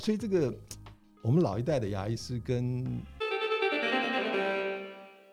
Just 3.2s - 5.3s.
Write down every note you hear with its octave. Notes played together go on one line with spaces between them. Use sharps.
A4
G4
A4
A4
G4
D4
A#3
C4
A#3
C4
G3
A3
G3